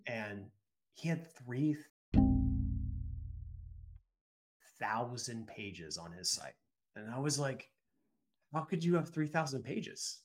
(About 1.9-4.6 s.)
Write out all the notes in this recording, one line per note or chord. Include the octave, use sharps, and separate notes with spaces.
E1 A#1 G#3 C4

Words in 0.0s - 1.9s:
and he had three